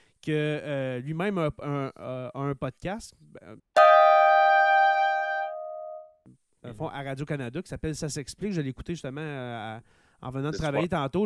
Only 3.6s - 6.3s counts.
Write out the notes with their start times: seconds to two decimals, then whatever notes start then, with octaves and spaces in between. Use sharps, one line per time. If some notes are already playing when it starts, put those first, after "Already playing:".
3.77 D#5 F5 G5 D#6